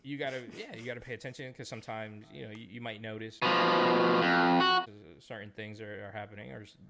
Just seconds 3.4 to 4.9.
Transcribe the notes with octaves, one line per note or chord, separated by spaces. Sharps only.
B2 F3
F2
F#4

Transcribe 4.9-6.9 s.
uh, certain things are, are happening or